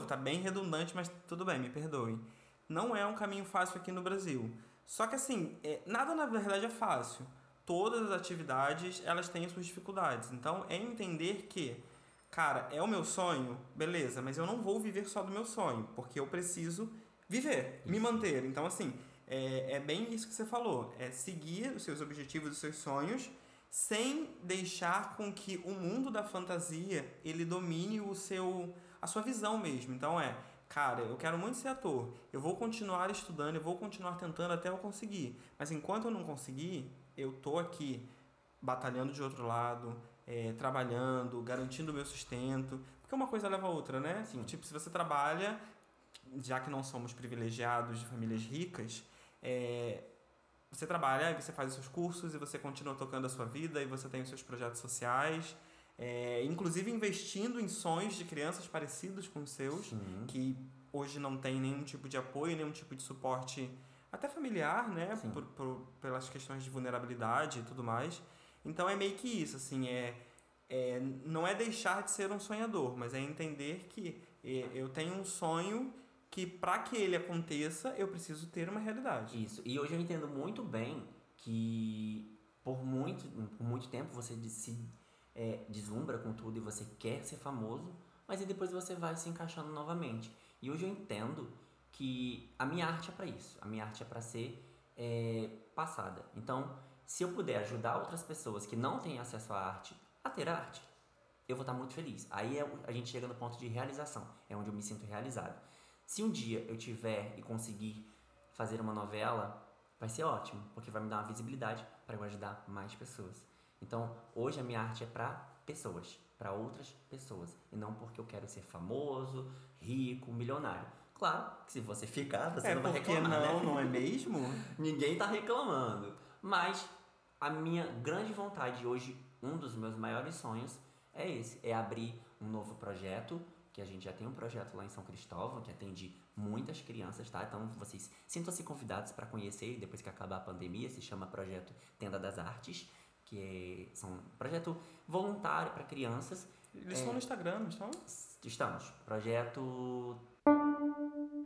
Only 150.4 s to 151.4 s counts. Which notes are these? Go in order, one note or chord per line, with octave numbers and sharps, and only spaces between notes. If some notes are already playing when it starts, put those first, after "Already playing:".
D4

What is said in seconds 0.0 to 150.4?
Tá bem redundante, mas tudo bem, me perdoe. Não é um caminho fácil aqui no Brasil. Só que, assim, é, nada na verdade é fácil todas as atividades elas têm suas dificuldades. Então é entender que, cara, é o meu sonho, beleza, mas eu não vou viver só do meu sonho, porque eu preciso viver, isso. me manter. Então, assim, é, é bem isso que você falou: é seguir os seus objetivos, os seus sonhos, sem deixar com que o mundo da fantasia ele domine o seu a sua visão mesmo. Então é cara, eu quero muito ser ator, eu vou continuar estudando, eu vou continuar tentando até eu conseguir. Mas enquanto eu não conseguir, eu tô aqui batalhando de outro lado, é, trabalhando, garantindo o meu sustento, porque uma coisa leva a outra, né? Sim. Tipo, se você trabalha, já que não somos privilegiados de famílias ricas, é, você trabalha, e você faz os seus cursos e você continua tocando a sua vida e você tem os seus projetos sociais, é, inclusive investindo em sonhos de crianças parecidos com os seus, Sim. que hoje não tem nenhum tipo de apoio, nenhum tipo de suporte até familiar, né? Por, por, pelas questões de vulnerabilidade e tudo mais. Então é meio que isso, assim, é, é, não é deixar de ser um sonhador, mas é entender que é, eu tenho um sonho que para que ele aconteça eu preciso ter uma realidade. Isso. E hoje eu entendo muito bem que por muito, por muito tempo você se é, deslumbra com tudo e você quer ser famoso, mas aí depois você vai se encaixando novamente. E hoje eu entendo que a minha arte é para isso. A minha arte é para ser é, passada. Então, se eu puder ajudar outras pessoas que não têm acesso à arte a ter arte, eu vou estar muito feliz. Aí é, a gente chega no ponto de realização, é onde eu me sinto realizado. Se um dia eu tiver e conseguir fazer uma novela, vai ser ótimo, porque vai me dar uma visibilidade para eu ajudar mais pessoas. Então, hoje a minha arte é para pessoas, para outras pessoas, e não porque eu quero ser famoso, rico, milionário. Claro que se você ficar, você é não vai reclamar. Não, né? não é mesmo? Ninguém tá reclamando. Mas a minha grande vontade hoje, um dos meus maiores sonhos, é esse: é abrir um novo projeto que a gente já tem um projeto lá em São Cristóvão que atende muitas crianças, tá? Então vocês sintam-se convidados para conhecer depois que acabar a pandemia, se chama Projeto Tenda das Artes, que é, são um projeto voluntário para crianças. Eles é, estão no Instagram, não estão? Estamos. Projeto